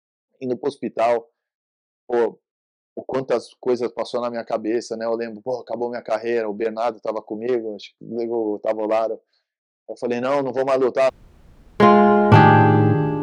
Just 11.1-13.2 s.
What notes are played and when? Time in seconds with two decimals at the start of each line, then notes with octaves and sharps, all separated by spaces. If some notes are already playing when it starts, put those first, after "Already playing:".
11.80 G#3 F4
12.32 A2 D#3 D4 G4 G#4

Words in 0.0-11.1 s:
Indo pro hospital, pô, o quantas coisas passou na minha cabeça, né? Eu lembro, pô, acabou minha carreira, o Bernardo estava comigo, acho que eu tava lá. Eu falei, não, não vou mais lutar,